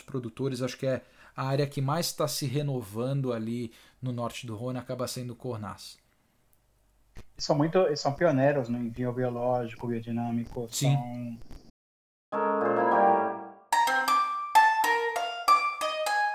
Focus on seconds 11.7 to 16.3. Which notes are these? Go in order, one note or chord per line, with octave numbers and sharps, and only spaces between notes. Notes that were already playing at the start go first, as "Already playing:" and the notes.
G#3 C#4 A4 A#4
A#2 C5
A#3 E4 B5
G3 F#4 G4 A#4
A2
A#5
C4
D6
A5
A#4
F5
D6
D#5
G#5